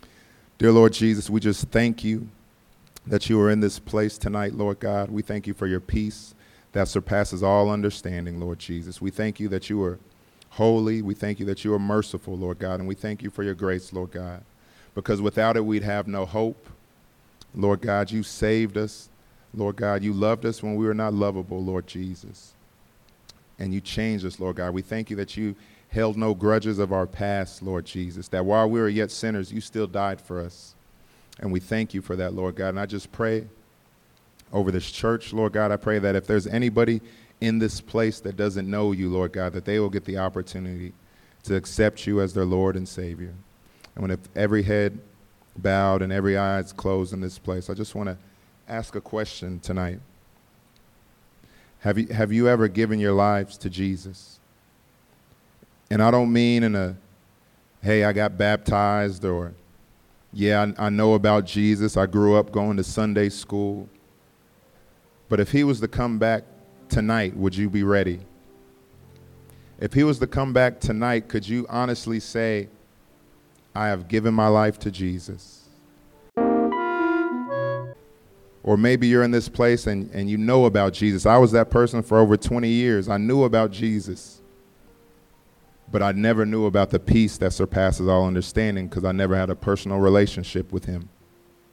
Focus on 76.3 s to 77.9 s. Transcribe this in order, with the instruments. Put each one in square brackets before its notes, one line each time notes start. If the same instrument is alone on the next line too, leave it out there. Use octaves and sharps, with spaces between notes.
[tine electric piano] A#3 C4 D#4 [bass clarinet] G4
[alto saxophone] F4 [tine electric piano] B5
[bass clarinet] E4
B3
[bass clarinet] B2 [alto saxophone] C#5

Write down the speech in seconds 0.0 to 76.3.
Dear Lord Jesus, we just thank you that you are in this place tonight, Lord God. We thank you for your peace that surpasses all understanding, Lord Jesus. We thank you that you are holy. We thank you that you are merciful, Lord God. And we thank you for your grace, Lord God because without it, we'd have no hope. Lord God, you saved us. Lord God, you loved us when we were not lovable, Lord Jesus. And you changed us, Lord God. We thank you that you held no grudges of our past, Lord Jesus, that while we were yet sinners, you still died for us. And we thank you for that, Lord God. And I just pray over this church, Lord God, I pray that if there's anybody in this place that doesn't know you, Lord God, that they will get the opportunity to accept you as their Lord and Savior. And when every head bowed and every eyes closed in this place, I just want to ask a question tonight. Have you, have you ever given your lives to Jesus? And I don't mean in a, hey, I got baptized or, yeah, I, I know about Jesus. I grew up going to Sunday school. But if he was to come back tonight, would you be ready? If he was to come back tonight, could you honestly say, I have given my life to Jesus.